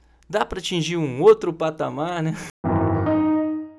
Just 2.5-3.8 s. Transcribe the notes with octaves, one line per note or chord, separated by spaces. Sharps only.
G#1 F#2 E3
D#4